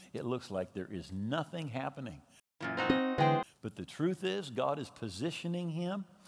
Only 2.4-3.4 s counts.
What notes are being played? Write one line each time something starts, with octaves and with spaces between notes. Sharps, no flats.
F#2 A#2 E3
C4 D#4 F#4
C4 D#5
D3 E3 G#3 B3 G#4 C5 G5